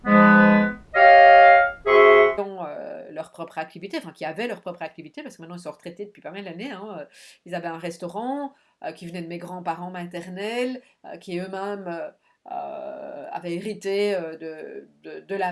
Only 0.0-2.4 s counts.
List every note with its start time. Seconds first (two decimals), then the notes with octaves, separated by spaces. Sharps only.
0.05 G#2 F3 G#3 B3
0.94 G4 C#5 D#5 F5
1.86 C3 F#4 G#4 E5 C6 C#6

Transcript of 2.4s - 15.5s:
ont leur propre activité, enfin, qui avaient leur propre activité, parce que maintenant ils sont retraités depuis pas mal d'années. Hein, ils avaient un restaurant qui venait de mes grands-parents maternels, qui eux-mêmes avait hérité euh, de, de, la